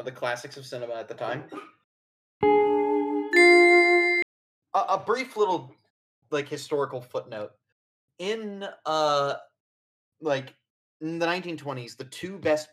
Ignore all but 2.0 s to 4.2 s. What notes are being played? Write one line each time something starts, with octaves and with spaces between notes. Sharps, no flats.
D4 G#4
F4 A6 C7